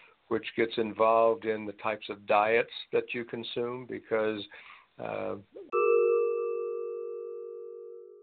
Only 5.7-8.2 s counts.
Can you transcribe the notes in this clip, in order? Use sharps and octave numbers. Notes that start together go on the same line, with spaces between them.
F#4 G#4 A#4 D6 E6 E7